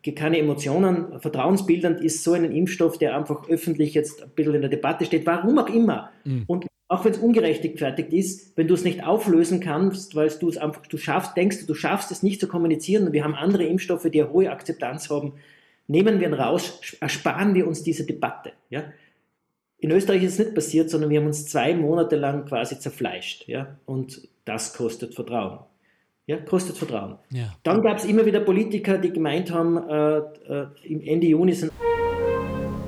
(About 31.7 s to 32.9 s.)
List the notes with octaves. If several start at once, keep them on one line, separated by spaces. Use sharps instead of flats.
F2 C#3 G#3 A#4
C5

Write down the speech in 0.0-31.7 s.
Keine Emotionen. Vertrauensbildend ist so ein Impfstoff, der einfach öffentlich jetzt ein bisschen in der Debatte steht, warum auch immer. Mhm. Und auch wenn es ungerechtfertigt ist, wenn du es nicht auflösen kannst, weil du es einfach, du schaffst, denkst du, schaffst es nicht zu kommunizieren und wir haben andere Impfstoffe, die eine hohe Akzeptanz haben, nehmen wir ihn raus, ersparen wir uns diese Debatte. Ja? In Österreich ist es nicht passiert, sondern wir haben uns zwei Monate lang quasi zerfleischt. Ja? Und das kostet Vertrauen. Ja, kostet Vertrauen. Ja. Dann gab es immer wieder Politiker, die gemeint haben, äh, äh, im Ende Juni sind